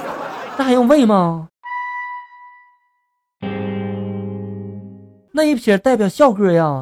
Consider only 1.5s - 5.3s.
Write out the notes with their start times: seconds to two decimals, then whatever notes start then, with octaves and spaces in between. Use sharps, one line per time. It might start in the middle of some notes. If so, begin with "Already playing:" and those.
1.65 B5
3.42 G#2 G3 G#3 C4